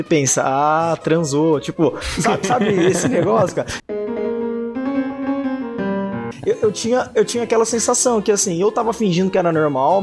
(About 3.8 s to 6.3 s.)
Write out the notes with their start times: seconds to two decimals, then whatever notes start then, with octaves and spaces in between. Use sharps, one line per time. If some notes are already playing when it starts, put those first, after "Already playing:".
3.89 G#3
4.07 A#3
4.16 G#3
4.24 A#3
4.41 A#3
4.75 C4
4.85 C#4
4.95 C4
5.10 C#4
5.22 C4
5.27 C#4
5.44 C4
5.61 A#3
5.78 G3
6.12 A#2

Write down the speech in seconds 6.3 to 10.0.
Eu, eu tinha, eu tinha aquela sensação que, assim, eu tava fingindo que era normal,